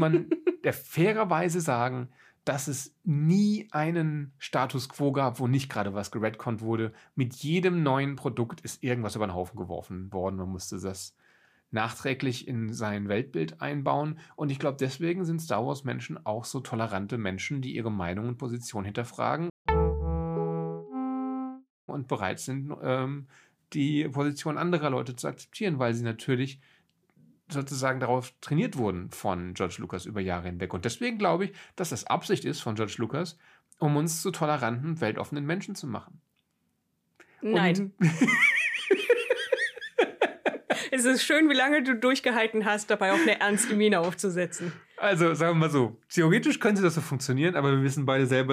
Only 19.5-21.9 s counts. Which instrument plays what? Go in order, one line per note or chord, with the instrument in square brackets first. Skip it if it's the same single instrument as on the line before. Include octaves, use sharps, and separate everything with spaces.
[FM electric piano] D2 [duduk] E3 [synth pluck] A4
[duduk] E3
[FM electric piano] G#4
[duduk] C4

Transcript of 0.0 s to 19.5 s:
man der fairerweise sagen, dass es nie einen Status quo gab, wo nicht gerade was geredconnt wurde. Mit jedem neuen Produkt ist irgendwas über den Haufen geworfen worden. Man musste das nachträglich in sein Weltbild einbauen. Und ich glaube, deswegen sind Star Wars-Menschen auch so tolerante Menschen, die ihre Meinung und Position hinterfragen